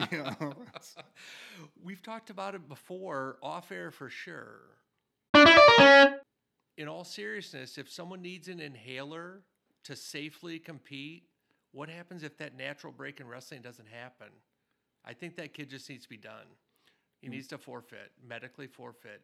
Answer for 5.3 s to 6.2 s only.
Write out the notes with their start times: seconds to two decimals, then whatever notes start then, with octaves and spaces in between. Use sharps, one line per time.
5.35 D4
5.46 E4
5.57 D5
5.68 A#4
5.79 C#4